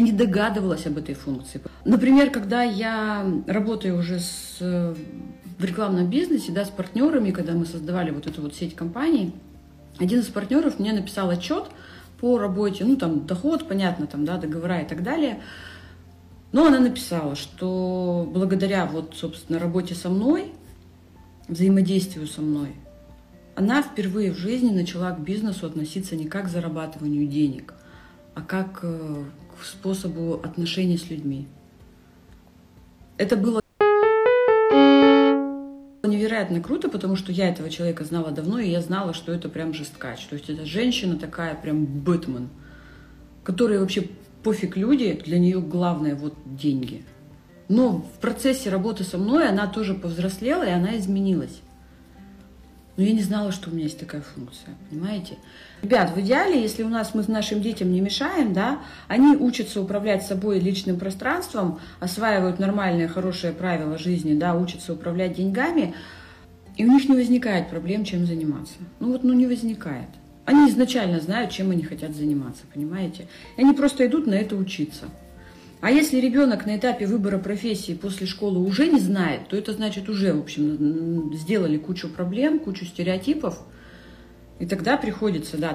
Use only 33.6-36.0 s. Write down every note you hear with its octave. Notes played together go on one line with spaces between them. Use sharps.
G#4
A4
B4
A4
C#4 G#4
A4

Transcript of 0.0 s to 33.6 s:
не догадывалась об этой функции. Например, когда я работаю уже с в рекламном бизнесе, да, с партнерами, когда мы создавали вот эту вот сеть компаний, один из партнеров мне написал отчет по работе, ну, там, доход, понятно, там, да, договора и так далее. Но она написала, что благодаря вот, собственно, работе со мной, взаимодействию со мной, она впервые в жизни начала к бизнесу относиться не как к зарабатыванию денег, а как э, к способу отношений с людьми. Это было